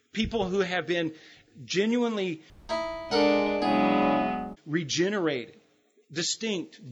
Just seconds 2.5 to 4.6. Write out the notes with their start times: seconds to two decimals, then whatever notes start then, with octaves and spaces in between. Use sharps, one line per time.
2.69 D#4 E4
3.11 G#3 D4 A4 A#4 F#5
3.62 C#3 F#3 G#3 B3 D4 E4 G#4